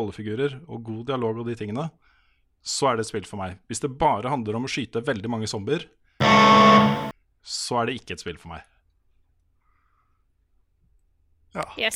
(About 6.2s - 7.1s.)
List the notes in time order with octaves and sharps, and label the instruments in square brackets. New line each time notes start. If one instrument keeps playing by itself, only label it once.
[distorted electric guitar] C#2 A3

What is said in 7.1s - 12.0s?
så er det ikke et spill for meg. Yes.